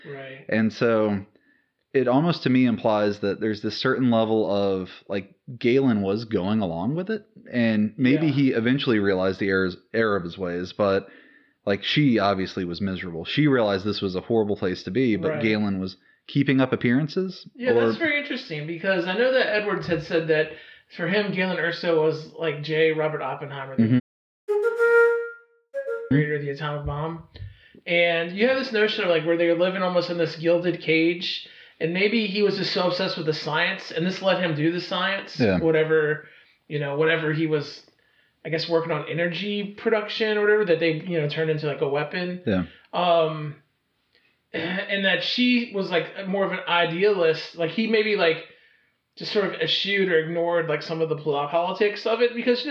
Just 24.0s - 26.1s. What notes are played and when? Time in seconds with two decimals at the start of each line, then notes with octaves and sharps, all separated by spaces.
24.48 G#4
24.63 A#4
24.77 A#4
25.74 C#5
25.87 A#4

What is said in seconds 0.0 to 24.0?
right. And so it almost to me implies that there's this certain level of like Galen was going along with it. And maybe Yeah. he eventually realized the errors, error of his ways, but like she obviously was miserable. She realized this was a horrible place to be, but Right. Galen was keeping up appearances. Yeah, or- that's very interesting because I know that Edwards had said that for him, Galen Erso was like J. Robert Oppenheimer, the Mhm.